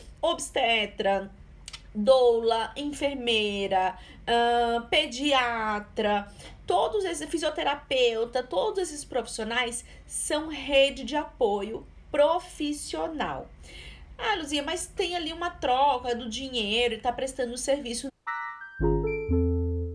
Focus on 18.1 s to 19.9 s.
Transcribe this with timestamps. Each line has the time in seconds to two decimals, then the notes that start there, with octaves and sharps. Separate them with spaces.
18.27 A#5 D6 E6 F#6 A#6 B6
18.61 G6
18.79 G#1 D#3 C#4 F4 G#4 A#5
19.03 A4 D7
19.28 E2 C4 A4